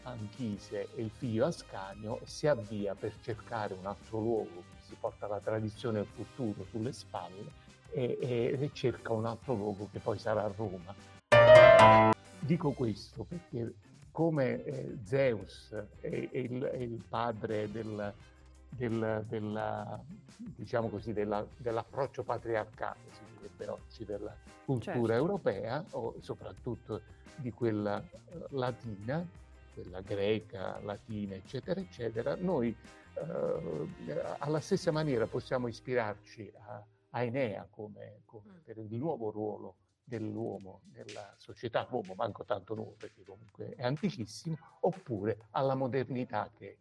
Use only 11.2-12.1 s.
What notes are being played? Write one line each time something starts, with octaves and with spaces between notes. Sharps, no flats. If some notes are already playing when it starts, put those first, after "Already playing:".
A#2 D5
D#5
F3
E5
A2 E5